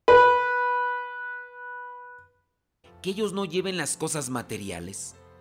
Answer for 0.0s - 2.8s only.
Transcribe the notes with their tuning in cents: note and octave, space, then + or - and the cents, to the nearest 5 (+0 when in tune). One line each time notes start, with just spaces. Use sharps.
B4 -10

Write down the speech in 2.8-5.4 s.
que ellos no lleven las cosas materiales.